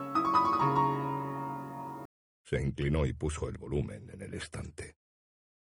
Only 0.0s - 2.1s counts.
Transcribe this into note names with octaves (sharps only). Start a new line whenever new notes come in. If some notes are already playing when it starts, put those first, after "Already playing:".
Already playing: C#3 C#4 C#6 E6
E4 D#6
C#6
B5 D#6
C#6
D#6
C#3 A#5 C#6
A#5 C#6